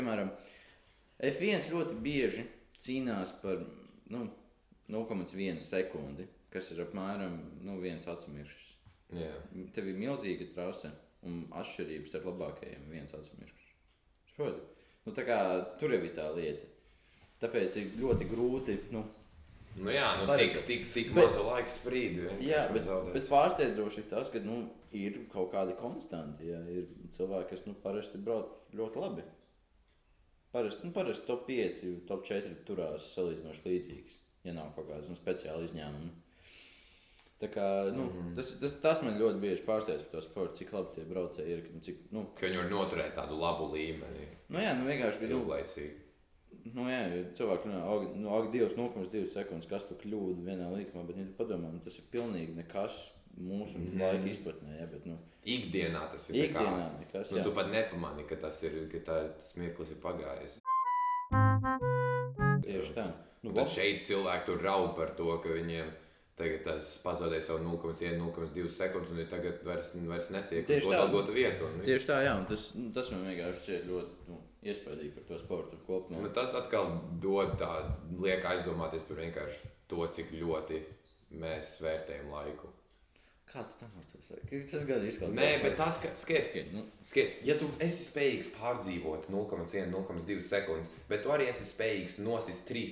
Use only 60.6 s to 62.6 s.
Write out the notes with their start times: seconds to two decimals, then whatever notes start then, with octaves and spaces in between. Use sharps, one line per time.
60.67 C6
60.85 B5
61.32 A1 G#2 C4
61.63 B3 C4
61.81 C3 B4
62.39 C#3 F#3 G#4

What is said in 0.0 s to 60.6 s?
piemēram, F1 ļoti bieži cīnās par nu, 0,1 sekundi, kas ir apmēram nu, viens. Jā. Tev ir milzīga trase un atšķirības starp labākajiem viens atsmiršs. Proti, nu, tā kā tur jau ir tā lieta. Tāpēc ir ļoti grūti. Nu, Nu jā, nu tik, tik, tik Bet- mazu laika sprīdi. Jā, bet, zaudēt. bet pārsteidzoši ir tas, ka nu, ir kaut kādi konstanti. Jā, ir cilvēki, kas nu, parasti brauc ļoti labi. Parasti, nu, parasti top 5, top 4 turās salīdzinoši līdzīgs, ja nav kaut kādas nu, speciāli izņēmumi. Tā kā, nu, mm. -hmm. tas, tas, tas man ļoti bieži pārsteidz par to sportu, cik labi tie braucēji ir. Nu, cik, nu, Ka viņi var noturēt tādu labu līmeni, nu, jā, nu, vienkārši bija. Nu, ilglaicīgi. Nu, jā, cilvēki runā, nu, ak, Dievs, 0,2 sekundes, kas tu kļūdi vienā līkumā, bet, ja tu padomā, nu, tas ir pilnīgi nekas mūsu mm. -hmm. laika izpratnē, ja, bet, nu, Ikdienā tas ir. tā kā- ikdienā nekas. Nu, jā. tu pat nepamani, ka tas, ir, ka tā, tas mirklis ir pagājis.